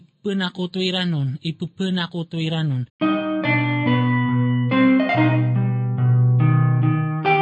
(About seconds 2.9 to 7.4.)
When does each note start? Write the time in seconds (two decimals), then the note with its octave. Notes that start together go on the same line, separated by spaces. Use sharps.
3.01 G3 D#4 D#5
3.44 B2 D4 D5
3.86 B2 B3 B4
4.28 B2
4.71 G3 C4 C5
5.00 D#5
5.09 F5
5.14 B2 D#4 D#5
5.56 G3
5.98 B2
6.40 D#3
6.83 D#3
7.25 G4 G5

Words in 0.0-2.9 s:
ip penakutwiranon, ipupenakutwiranon.